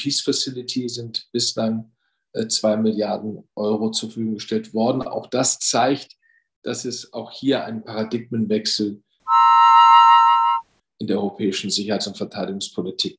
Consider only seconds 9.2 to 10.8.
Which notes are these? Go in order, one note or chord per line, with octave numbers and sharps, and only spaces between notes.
A#5 C6 E6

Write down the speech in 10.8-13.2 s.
in der europäischen Sicherheits- und Verteidigungspolitik